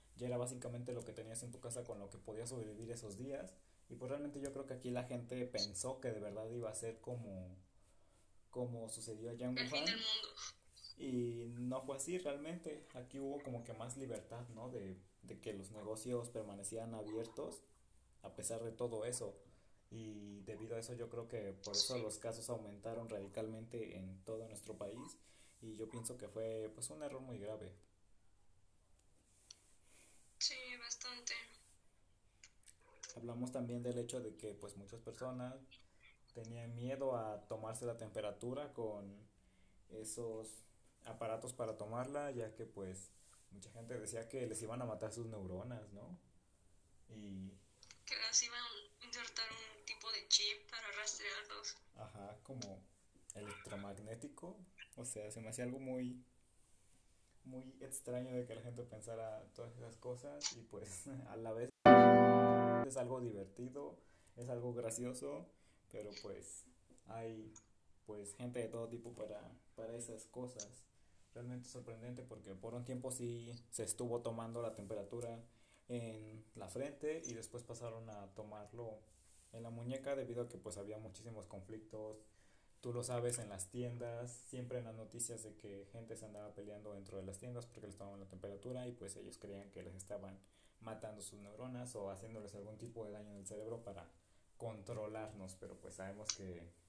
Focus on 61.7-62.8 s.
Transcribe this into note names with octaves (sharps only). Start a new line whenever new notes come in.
A#2 G3 B3 D5 F#5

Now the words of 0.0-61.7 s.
ya era básicamente lo que tenías en tu casa con lo que podías sobrevivir esos días y pues realmente yo creo que aquí la gente pensó que de verdad iba a ser como, como sucedió allá en El fin Wuhan. del mundo. Y no fue así realmente. Aquí hubo como que más libertad, ¿no? De, de que los negocios permanecían abiertos a pesar de todo eso. Y debido a eso yo creo que por eso los casos aumentaron radicalmente en todo nuestro país. Y yo pienso que fue pues un error muy grave. Sí, bastante. Hablamos también del hecho de que pues muchas personas tenían miedo a tomarse la temperatura con esos aparatos para tomarla, ya que pues mucha gente decía que les iban a matar sus neuronas, ¿no? Y, Que las iban a insertar un tipo de chip para rastrearlos. ajá, como electromagnético, o sea, se me hacía algo muy, muy extraño de que la gente pensara todas esas cosas y pues a la vez